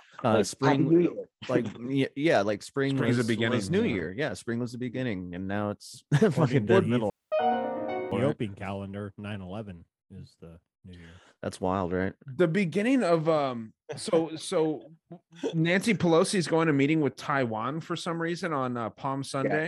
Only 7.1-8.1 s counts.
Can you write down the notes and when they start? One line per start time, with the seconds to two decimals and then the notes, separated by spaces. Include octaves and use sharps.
7.32 D#5
7.39 A#3 F#5
7.51 C4
7.63 D4
7.77 D#4
7.88 F#4 F#5